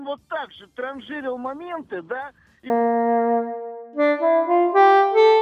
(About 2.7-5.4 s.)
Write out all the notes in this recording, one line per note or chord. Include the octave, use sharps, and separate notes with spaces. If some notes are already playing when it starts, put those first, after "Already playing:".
Already playing: A#3
D4
E4
F4
G4
A4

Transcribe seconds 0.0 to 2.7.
вот так же транжирил моменты, да, и